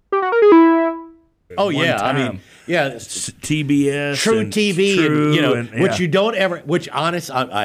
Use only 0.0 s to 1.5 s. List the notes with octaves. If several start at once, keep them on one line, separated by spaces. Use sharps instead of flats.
G4
F#4
A#4
G#4
E4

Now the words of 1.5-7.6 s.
Oh yeah, I mean, yeah, TBS, truTV, True and, you know, and- which you don't ever. Which honest, I,